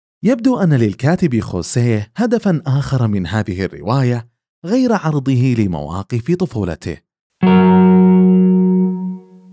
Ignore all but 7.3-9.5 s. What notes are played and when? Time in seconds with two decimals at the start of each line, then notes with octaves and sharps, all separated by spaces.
7.43 F#3 A#4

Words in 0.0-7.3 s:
يبدو أن للكاتب خوسيه هدفا آخر من هذه الرواية غير عرضه لمواقف طفولته